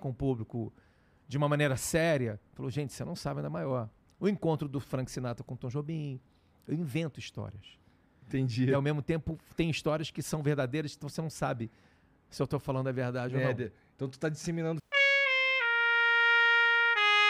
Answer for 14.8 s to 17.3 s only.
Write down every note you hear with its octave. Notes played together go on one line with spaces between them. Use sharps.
C#5
C5
A#4
G#4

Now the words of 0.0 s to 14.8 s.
com o público de uma maneira séria. Falou, gente, você não sabe ainda maior. O encontro do Frank Sinatra com Tom Jobim. Eu invento histórias. Entendi. E ao mesmo tempo tem histórias que são verdadeiras, então você não sabe se eu tô falando a verdade ou É, não. de- Então tu tá disseminando